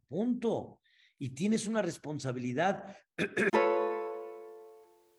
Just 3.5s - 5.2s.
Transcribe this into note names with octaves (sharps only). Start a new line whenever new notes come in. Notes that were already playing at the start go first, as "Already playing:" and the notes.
F4 A4 B4 C#5